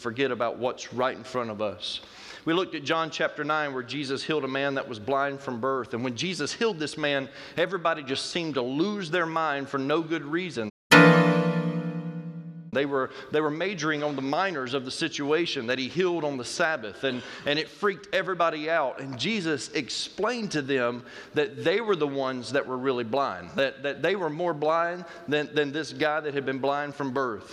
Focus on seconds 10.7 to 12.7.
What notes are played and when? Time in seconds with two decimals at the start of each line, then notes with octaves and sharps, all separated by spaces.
10.91 E3 F3 A#3 D4 D#5 E5